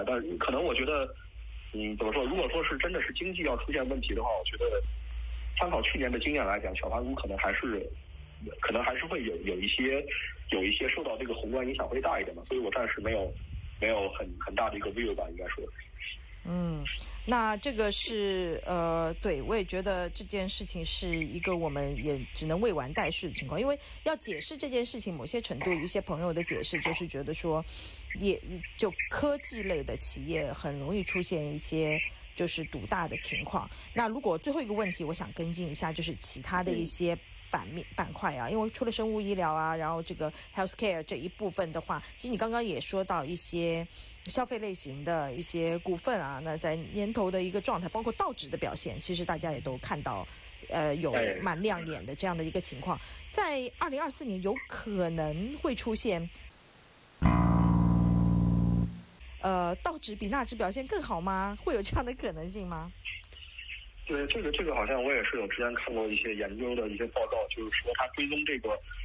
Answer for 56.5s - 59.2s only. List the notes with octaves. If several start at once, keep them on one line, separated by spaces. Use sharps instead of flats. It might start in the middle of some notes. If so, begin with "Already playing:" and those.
A#1 D#2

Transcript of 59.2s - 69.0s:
呃，道指比纳指表现更好吗？会有这样的可能性吗？对这个，这个好像我也是有之前看过一些研究的一些报道，就是说它追踪这个